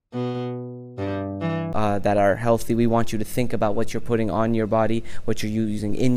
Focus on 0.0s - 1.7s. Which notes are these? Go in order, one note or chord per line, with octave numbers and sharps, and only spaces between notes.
B2 B3
G2 G3
E3